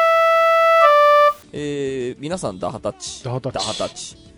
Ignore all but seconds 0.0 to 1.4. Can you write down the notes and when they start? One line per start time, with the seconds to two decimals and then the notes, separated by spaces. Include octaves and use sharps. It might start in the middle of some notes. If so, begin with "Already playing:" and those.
Already playing: E5
0.82 D5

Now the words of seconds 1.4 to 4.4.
えー皆さんダハタッチ？ダハタッチ。ダハタッチ